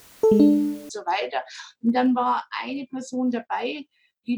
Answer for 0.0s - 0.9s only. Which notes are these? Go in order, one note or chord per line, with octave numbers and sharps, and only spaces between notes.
A4
G#3
D4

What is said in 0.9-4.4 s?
so weiter. Und dann war eine Person dabei, die